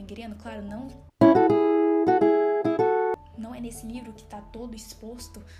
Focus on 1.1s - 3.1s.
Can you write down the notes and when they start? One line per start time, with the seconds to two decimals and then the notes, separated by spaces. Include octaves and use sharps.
1.21 C#4 E4
1.35 F#4 A4
1.50 E4 G#4
2.07 F#4 A4
2.21 E4 G#4
2.64 E4 G#4
2.79 F#4 A4